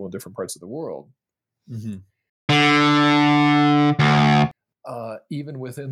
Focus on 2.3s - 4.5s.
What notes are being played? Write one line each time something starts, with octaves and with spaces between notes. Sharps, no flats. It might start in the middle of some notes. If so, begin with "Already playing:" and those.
D3
D2